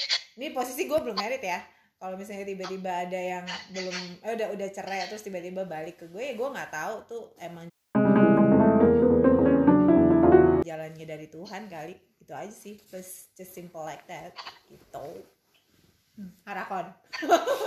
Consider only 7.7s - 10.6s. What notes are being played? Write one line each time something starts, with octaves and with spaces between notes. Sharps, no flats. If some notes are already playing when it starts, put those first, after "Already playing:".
C3 G#3
G3
G#3
E3
G#3
F2
A3
E2 A#3
B3
E2
C4
E2
C#4
F#3 D4
E4
E2
E4
E2 F4
F#4